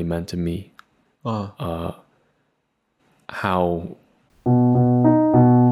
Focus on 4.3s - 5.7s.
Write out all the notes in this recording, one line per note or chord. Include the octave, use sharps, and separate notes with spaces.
B2
B2
D#4
B2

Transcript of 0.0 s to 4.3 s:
meant to me. Uh, how